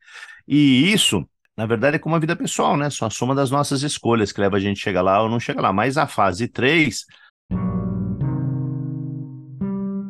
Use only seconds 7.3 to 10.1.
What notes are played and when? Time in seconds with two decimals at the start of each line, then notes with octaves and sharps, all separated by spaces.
7.51 A#1 G2 F#3 G3
8.21 C3 D#3
9.61 G3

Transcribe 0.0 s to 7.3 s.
E isso, na verdade, é como a vida pessoal, né? Só a soma das nossas escolhas que leva a gente chegar lá ou não chegar lá. Mas a fase 3